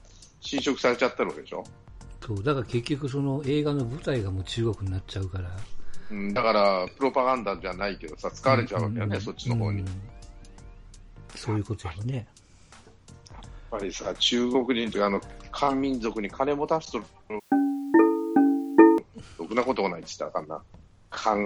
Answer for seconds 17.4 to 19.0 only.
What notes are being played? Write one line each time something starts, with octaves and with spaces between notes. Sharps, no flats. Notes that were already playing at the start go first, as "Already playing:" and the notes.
C#4
E4
A4
C#4
E4 A4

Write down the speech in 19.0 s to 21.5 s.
ろくなことがないって言ったらあかんな。